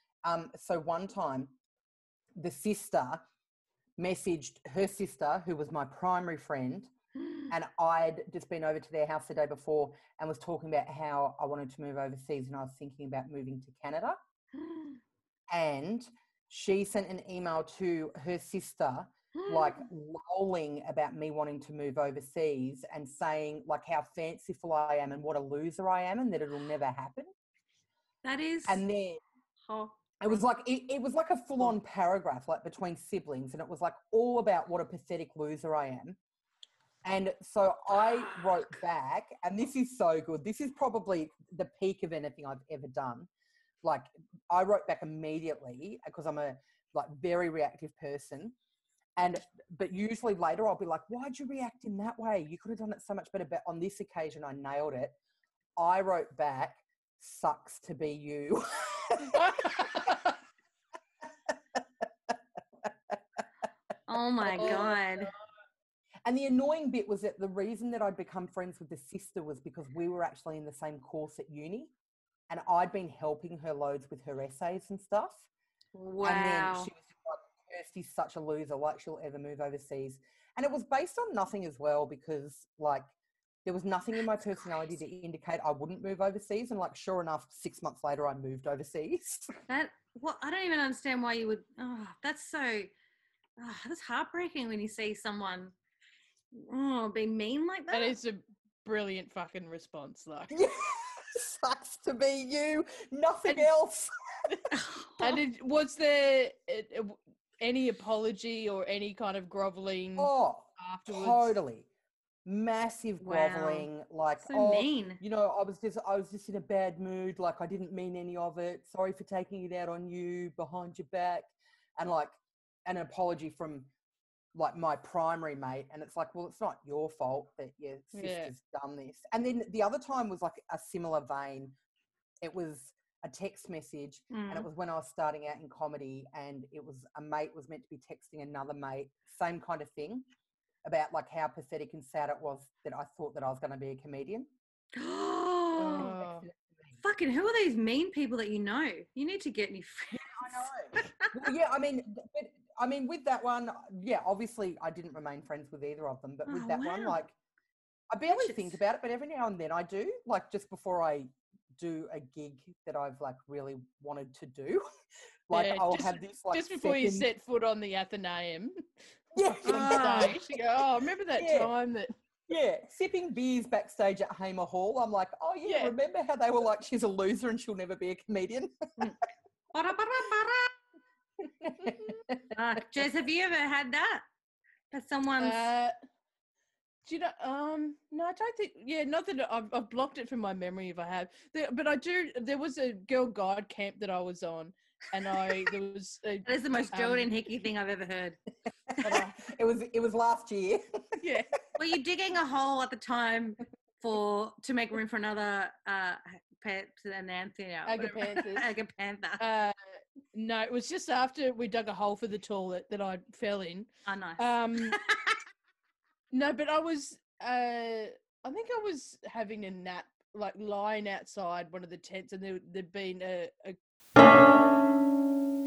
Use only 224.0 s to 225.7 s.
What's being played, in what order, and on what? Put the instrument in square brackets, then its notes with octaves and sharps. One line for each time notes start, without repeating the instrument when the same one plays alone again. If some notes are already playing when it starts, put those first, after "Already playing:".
[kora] C#4 [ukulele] D4 E5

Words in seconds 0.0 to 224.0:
Um, so one time, the sister messaged her sister, who was my primary friend, and I'd just been over to their house the day before and was talking about how I wanted to move overseas and I was thinking about moving to Canada. And she sent an email to her sister, like lolling about me wanting to move overseas and saying like how fanciful I am and what a loser I am and that it'll never happen. that is. And then oh, it was like it, it was like a full-on paragraph like between siblings and it was like all about what a pathetic loser i am and so i wrote back and this is so good this is probably the peak of anything i've ever done like i wrote back immediately because i'm a like very reactive person and but usually later i'll be like why'd you react in that way you could have done it so much better but on this occasion i nailed it i wrote back sucks to be you oh my Oh, God. And the annoying bit was that the reason that I'd become friends with the sister was because we were actually in the same course at uni. And I'd been helping her loads with her essays and stuff. And then Wow. she was like, Kirsty's such a loser, like she'll ever move overseas. And it was based on nothing as well, because like there was nothing in my personality to indicate I wouldn't move overseas. And like sure enough, six months later I moved overseas. That well, I don't even understand why you would. Oh, that's so. Oh, that's heartbreaking when you see someone oh being mean like that. That is a brilliant fucking response, though. Sucks to be you, nothing else. And it, was there uh, uh, any apology or any kind of groveling Oh, afterwards? totally massive Wow. groveling like so oh mean. you know i was just i was just in a bad mood like i didn't mean any of it sorry for taking it out on you behind your back and like an apology from like my primary mate and it's like well it's not your fault that your Yeah. sister's done this and then the other time was like a similar vein it was a text message and it Mm. was when i was starting out in comedy and it was a mate was meant to be texting another mate same kind of thing about like how pathetic and sad it was that i thought that i was going to be a comedian Oh. Fucking who are these mean people that you know? You need to get me friends. I know. well, yeah, I mean, but I mean, with that one, yeah, obviously, I didn't remain friends with either of them. But with Oh, that one, like, I barely think about it, but every now and then I do. Like, just before I do a gig that I've like really wanted to do, like Yeah, I'll just- have this like Just before you set foot on the Athenaeum yeah, Ah. stage, you go, oh, remember that Yeah. time that yeah, sipping beers backstage at Hamer Hall. I'm like, oh yeah, Yeah. remember how they were like, she's a loser and she'll never be a comedian. Bara, bara, bara. Uh, Jez, have you ever had that? That someone's Uh, do you know? Um, no, I don't think. Yeah, not that I've, I've blocked it from my memory if I have. There, but I do. There was a girl guide camp that I was on, and I there was a, that is the most um, Geraldine Hickey thing I've ever heard. I- it was it was last year. yeah. Were you digging a hole at the time for to make room for another uh pet and Anthea? Agapanthus. Agapantha. Uh, no, it was just after we dug a hole for the toilet that I fell in. Oh, nice. Um, no, but I was. Uh, I think I was having a nap, like lying outside one of the tents, and there there'd been a, a